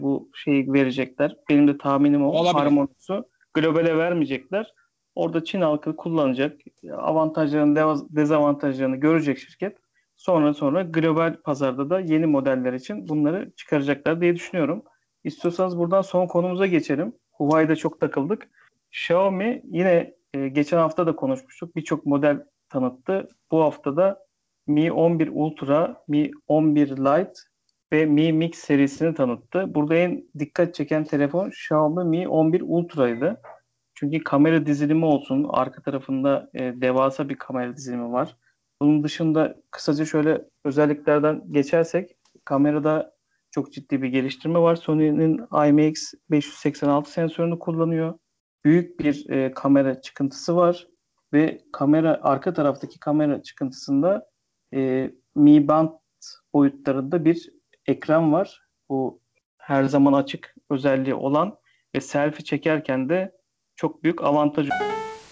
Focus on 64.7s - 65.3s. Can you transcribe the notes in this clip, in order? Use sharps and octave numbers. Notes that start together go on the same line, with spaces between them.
F#5
G#4
A4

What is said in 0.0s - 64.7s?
bu şeyi verecekler. Benim de tahminim o. Olabilir. Harmonisi. Globale vermeyecekler. Orada Çin halkı kullanacak. Avantajlarını, dezavantajlarını görecek şirket. Sonra sonra global pazarda da yeni modeller için bunları çıkaracaklar diye düşünüyorum. İstiyorsanız buradan son konumuza geçelim. Huawei'de çok takıldık. Xiaomi yine e, geçen hafta da konuşmuştuk. Birçok model tanıttı. Bu hafta da Mi 11 Ultra, Mi 11 Lite ve Mi Mix serisini tanıttı. Burada en dikkat çeken telefon Xiaomi Mi 11 Ultra'ydı. Çünkü kamera dizilimi olsun, arka tarafında e, devasa bir kamera dizilimi var. Bunun dışında kısaca şöyle özelliklerden geçersek kamerada çok ciddi bir geliştirme var. Sony'nin IMX 586 sensörünü kullanıyor. Büyük bir e, kamera çıkıntısı var ve kamera arka taraftaki kamera çıkıntısında e, Mi Band boyutlarında bir ekran var. Bu her zaman açık özelliği olan ve selfie çekerken de çok büyük avantaj